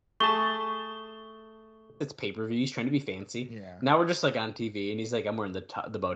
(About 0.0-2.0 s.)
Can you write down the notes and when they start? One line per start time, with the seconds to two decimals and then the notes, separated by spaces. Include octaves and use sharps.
0.20 A3 G#4 A5 C#6 G7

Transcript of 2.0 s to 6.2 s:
It's pay per view. He's trying to be fancy. Yeah. Now we're just like on TV, and he's like, I'm wearing the tu- the bow